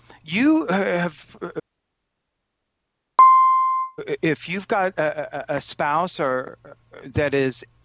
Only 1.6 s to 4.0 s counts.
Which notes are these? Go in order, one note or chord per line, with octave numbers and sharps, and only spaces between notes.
C6